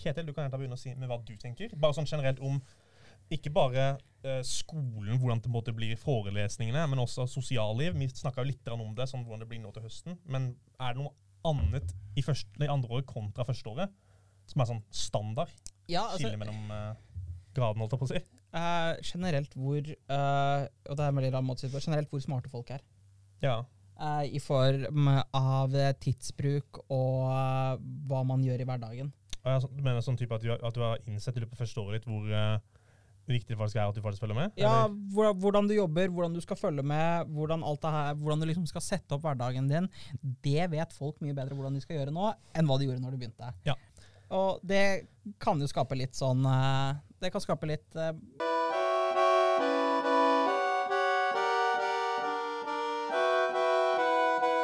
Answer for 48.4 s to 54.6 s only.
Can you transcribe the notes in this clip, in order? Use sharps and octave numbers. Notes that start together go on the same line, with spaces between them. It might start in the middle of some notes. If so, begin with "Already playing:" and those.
Already playing: E4 B4 D5
F#4 C#5 E5 G5
F#4 C#5 E5 G5
C#4 E4 B4 D5
C#4 E4 B4 D5
G4 C#5 F#5
G4 C#5 F#5
G4 A#4 D5 F#5
G4 A#4 D5 F#5
D4 A#4 D5
D4 A#4 D5
F#4 B4 E5 G5
F#4 B4 E5 G5
E4 B4 F#5
E4 B4 F#5